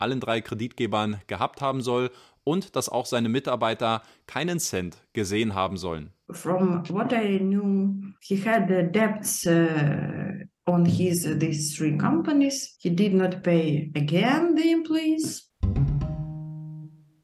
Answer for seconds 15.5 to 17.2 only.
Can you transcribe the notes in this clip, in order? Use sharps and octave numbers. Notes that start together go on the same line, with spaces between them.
G2
C#3
D3
D#3